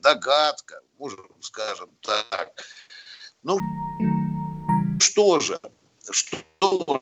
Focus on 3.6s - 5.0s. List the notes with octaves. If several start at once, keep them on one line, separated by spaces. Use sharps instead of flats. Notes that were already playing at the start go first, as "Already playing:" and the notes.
Already playing: D#3 F#3 A3 A#5
D#3 F#3 A3
C#3 E3 G3 A#5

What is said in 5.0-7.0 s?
что же, что